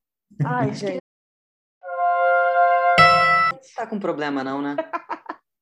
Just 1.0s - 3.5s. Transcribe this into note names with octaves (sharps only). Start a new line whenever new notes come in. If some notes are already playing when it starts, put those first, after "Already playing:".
C5 F5
E5